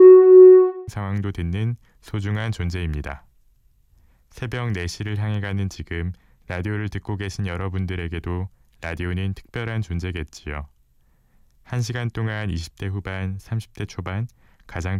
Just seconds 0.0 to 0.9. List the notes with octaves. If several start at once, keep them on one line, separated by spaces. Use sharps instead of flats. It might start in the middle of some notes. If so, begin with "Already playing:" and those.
Already playing: F#4